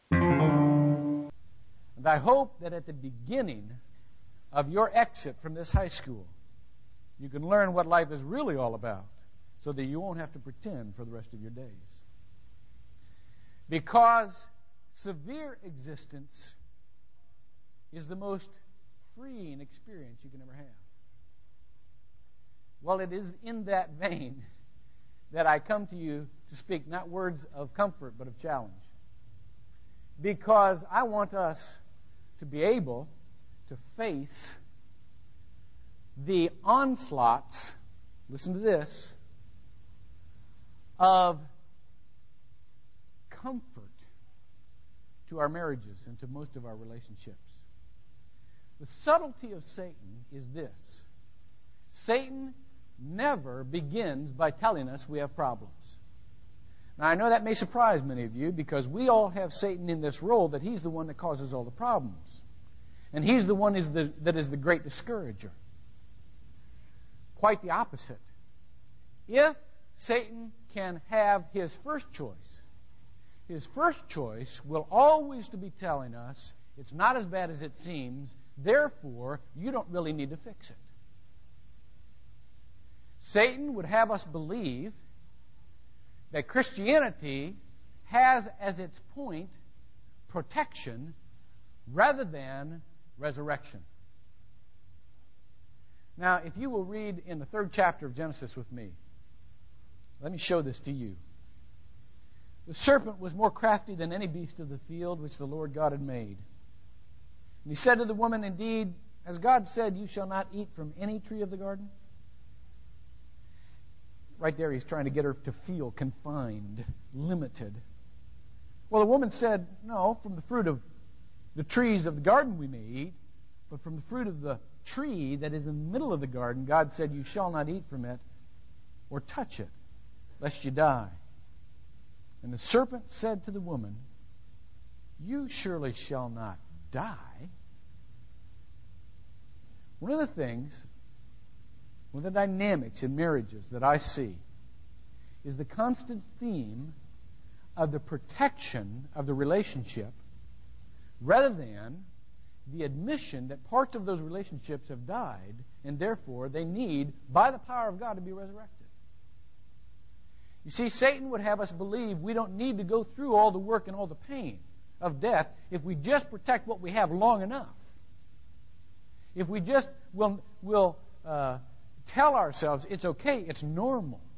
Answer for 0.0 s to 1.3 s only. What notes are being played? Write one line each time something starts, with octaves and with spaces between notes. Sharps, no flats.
F2
F3
C#3
D#3
D3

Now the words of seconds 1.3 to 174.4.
And I hope that at the beginning of your exit from this high school, you can learn what life is really all about so that you won't have to pretend for the rest of your days. Because severe existence is the most freeing experience you can ever have. Well, it is in that vein that I come to you to speak not words of comfort, but of challenge. Because I want us to be able to face the onslaughts, listen to this, of comfort to our marriages and to most of our relationships. The subtlety of Satan is this Satan never begins by telling us we have problems. Now, I know that may surprise many of you because we all have Satan in this role that he's the one that causes all the problems. And he's the one is the, that is the great discourager. Quite the opposite. If Satan can have his first choice, his first choice will always be telling us it's not as bad as it seems, therefore you don't really need to fix it. Satan would have us believe that Christianity has as its point protection rather than resurrection. Now, if you will read in the third chapter of Genesis with me, let me show this to you. The serpent was more crafty than any beast of the field which the Lord God had made. And he said to the woman, Indeed, as God said, you shall not eat from any tree of the garden. Right there, he's trying to get her to feel confined, limited. Well, the woman said, No, from the fruit of the trees of the garden we may eat, but from the fruit of the tree that is in the middle of the garden, God said, You shall not eat from it or touch it, lest you die. And the serpent said to the woman, You surely shall not die. One of the things, one of the dynamics in marriages that I see is the constant theme of the protection of the relationship rather than the admission that parts of those relationships have died and therefore they need, by the power of God, to be resurrected. You see, Satan would have us believe we don't need to go through all the work and all the pain of death if we just protect what we have long enough. if we just will, will uh, tell ourselves it's okay, it's normal,